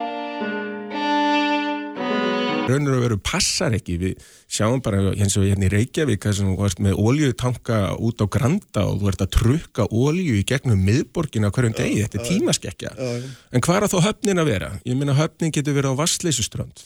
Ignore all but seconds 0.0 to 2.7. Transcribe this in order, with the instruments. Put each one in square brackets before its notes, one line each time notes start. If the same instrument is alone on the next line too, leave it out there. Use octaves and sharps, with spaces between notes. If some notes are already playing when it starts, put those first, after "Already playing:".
Already playing: [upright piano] A#3 [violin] D4
[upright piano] G#3
[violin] D4
[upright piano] F#3 [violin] B3
[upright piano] G#3
F#3
D#3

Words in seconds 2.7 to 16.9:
raun og veru passar ekki við sjáum bara eins og hérna í Reykjavík þess að þú ert með óljutanka út á Granda og þú ert að trukka ólju í gegnum miðborgin á hverjum degi, þetta er tímaskekkja. En hvað er þá höfnin að vera? Ég minna höfnin getur verið á Vastleysuströnd